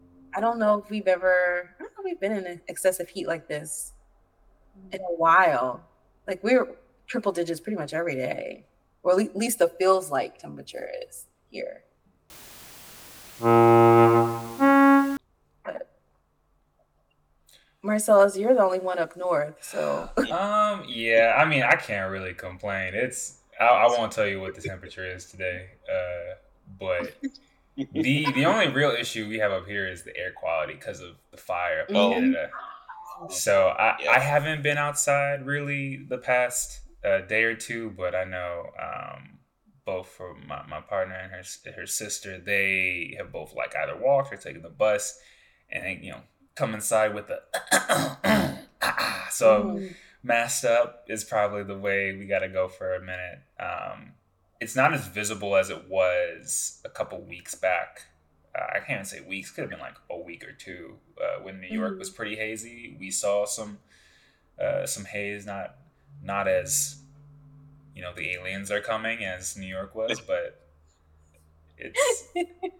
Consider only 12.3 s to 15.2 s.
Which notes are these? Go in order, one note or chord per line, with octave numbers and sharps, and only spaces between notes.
A#2
C#4